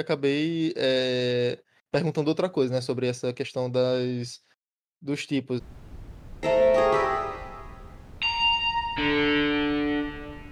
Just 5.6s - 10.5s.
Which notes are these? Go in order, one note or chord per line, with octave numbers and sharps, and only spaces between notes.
A3 A4 A#4 C5
G#4 A#4 G5 C#6 D#6
G4 B4 D5 D6 E6
A#5
D3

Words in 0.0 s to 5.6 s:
acabei é, perguntando outra coisa, né? Sobre essa questão das, dos tipos